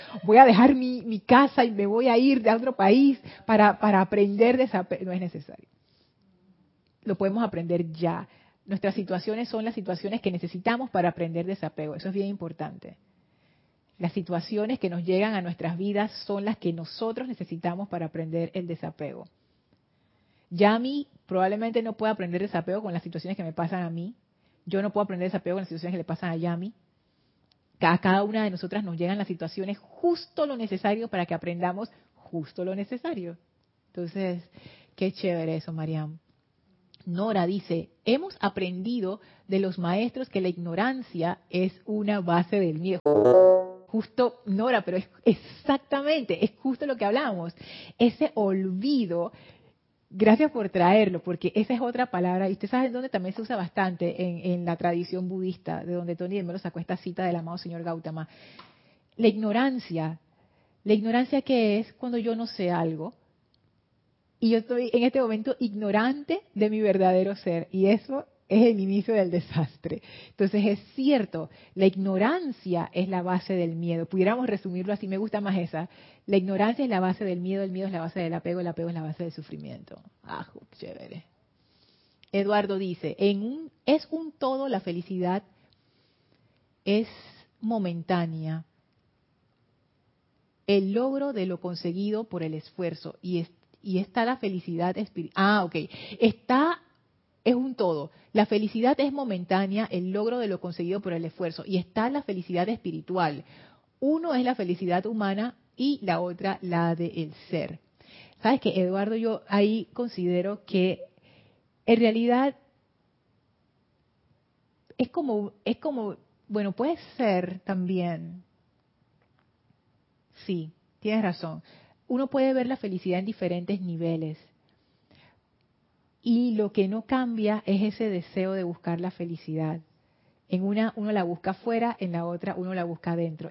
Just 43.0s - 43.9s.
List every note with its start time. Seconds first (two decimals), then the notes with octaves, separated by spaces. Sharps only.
43.06 D3
43.15 G#2
43.24 B2
43.33 F#3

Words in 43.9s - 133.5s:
Justo, Nora, pero es exactamente, es justo lo que hablamos. Ese olvido, gracias por traerlo, porque esa es otra palabra, y usted sabe dónde también se usa bastante en, la tradición budista, de donde Tony de Melo sacó esta cita del amado señor Gautama. La ignorancia, la ignorancia que es cuando yo no sé algo, y yo estoy en este momento ignorante de mi verdadero ser. Y eso es el inicio del desastre. Entonces es cierto, la ignorancia es la base del miedo. Pudiéramos resumirlo así, me gusta más esa. La ignorancia es la base del miedo, el miedo es la base del apego, el apego es la base del sufrimiento. Ah, chévere. Eduardo dice, en un, es un todo la felicidad es momentánea. El logro de lo conseguido por el esfuerzo y, y está la felicidad espiritual. Ah, ok. Está es un todo. La felicidad es momentánea, el logro de lo conseguido por el esfuerzo, y está la felicidad espiritual. Uno es la felicidad humana y la otra la del ser. Sabes que Eduardo, yo ahí considero que en realidad es como, es como, bueno, puede ser también. Sí, tienes razón. Uno puede ver la felicidad en diferentes niveles y lo que no cambia es ese deseo de buscar la felicidad. En una uno la busca afuera, en la otra uno la busca adentro.